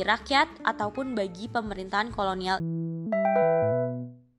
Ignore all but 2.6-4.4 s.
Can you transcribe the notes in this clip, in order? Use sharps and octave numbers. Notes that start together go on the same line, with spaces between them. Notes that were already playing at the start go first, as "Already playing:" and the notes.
Already playing: E3
A3
G3 E5
G5
B4 E5
E3
A2
B2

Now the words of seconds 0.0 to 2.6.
rakyat ataupun bagi pemerintahan kolonial